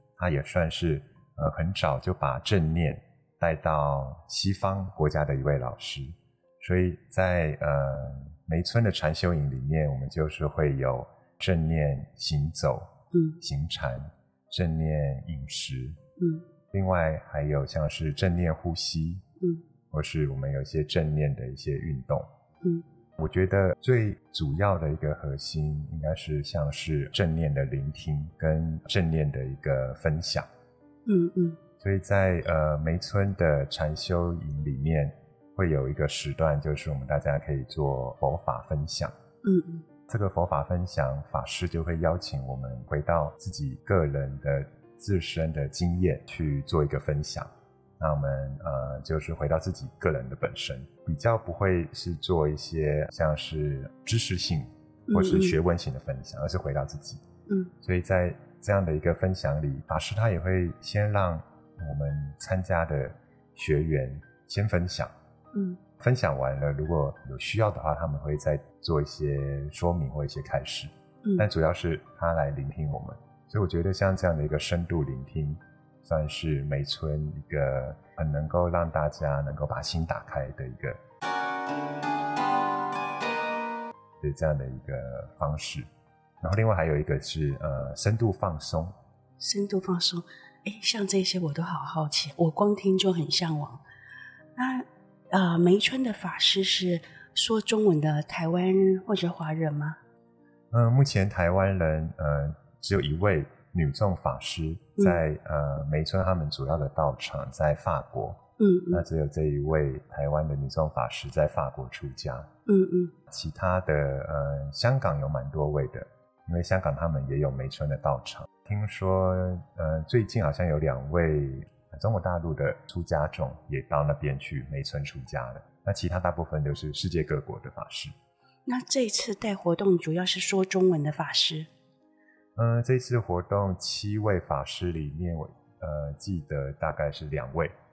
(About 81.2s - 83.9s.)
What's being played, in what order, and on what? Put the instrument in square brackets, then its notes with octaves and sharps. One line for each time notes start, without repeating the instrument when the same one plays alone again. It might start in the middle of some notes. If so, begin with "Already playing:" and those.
[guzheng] C#4 F#4 A#4 C#5 D5
D3 E4
D4 G#4
G3 B3 F4
D5 G#5
A#3 B4 D5 D#5 A#5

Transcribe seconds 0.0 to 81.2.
他也算是呃很早就把正念带到西方国家的一位老师，所以在呃梅村的禅修营里面，我们就是会有正念行走，嗯，行禅。正念饮食，嗯，另外还有像是正念呼吸，嗯，或是我们有一些正念的一些运动，嗯，我觉得最主要的一个核心应该是像是正念的聆听跟正念的一个分享，嗯嗯，所以在呃梅村的禅修营里面会有一个时段，就是我们大家可以做佛法分享，嗯嗯。这个佛法分享，法师就会邀请我们回到自己个人的自身的经验去做一个分享。那我们呃，就是回到自己个人的本身，比较不会是做一些像是知识性或是学问型的分享，嗯嗯，而是回到自己。嗯，所以在这样的一个分享里，法师他也会先让我们参加的学员先分享。嗯。分享完了，如果有需要的话，他们会再做一些说明或一些开始。嗯，但主要是他来聆听我们，所以我觉得像这样的一个深度聆听，算是梅村一个很能够让大家能够把心打开的一个